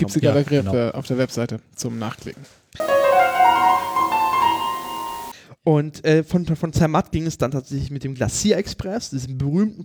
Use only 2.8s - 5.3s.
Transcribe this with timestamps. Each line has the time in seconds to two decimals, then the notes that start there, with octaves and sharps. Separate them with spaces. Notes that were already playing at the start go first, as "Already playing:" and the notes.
Already playing: D#5
2.88 C#5
3.04 C5
3.12 F#5
3.19 F5
3.35 F#5
3.44 A#5
3.55 C6
3.62 A#5
3.69 C6
3.96 C6
4.12 A5
4.33 C6
4.42 A#5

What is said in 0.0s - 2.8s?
gibt es eine Ja, Galerie genau. auf, der, auf der Webseite zum Nachklicken.